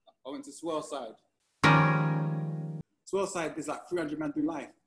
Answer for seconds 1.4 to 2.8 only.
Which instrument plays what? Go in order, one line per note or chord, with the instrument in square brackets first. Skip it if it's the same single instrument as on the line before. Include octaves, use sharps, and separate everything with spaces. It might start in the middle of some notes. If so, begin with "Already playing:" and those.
[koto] D#3 F3 G3 G#3 C#4 A#4